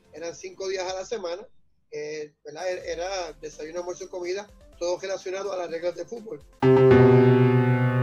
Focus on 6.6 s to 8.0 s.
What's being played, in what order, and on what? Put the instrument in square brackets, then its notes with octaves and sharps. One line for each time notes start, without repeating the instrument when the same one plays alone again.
[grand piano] C3
C3
B2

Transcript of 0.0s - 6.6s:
eran cinco días a la semana. Eh, ¿verdad? Era desayuno, almuerzo comida, todo relacionado a las reglas de fútbol